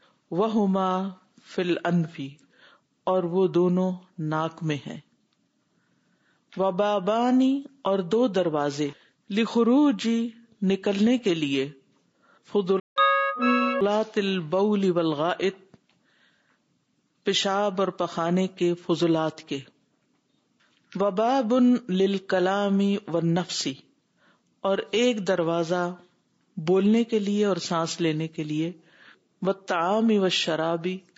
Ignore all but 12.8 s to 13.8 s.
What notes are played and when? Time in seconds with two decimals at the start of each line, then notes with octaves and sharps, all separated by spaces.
12.98 C#5 D#6
13.41 B3 C#5 E6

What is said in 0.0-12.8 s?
وہ ہما فل انفی اور وہ دونوں ناک میں ہیں وبابانی اور دو دروازے جی نکلنے کے لیے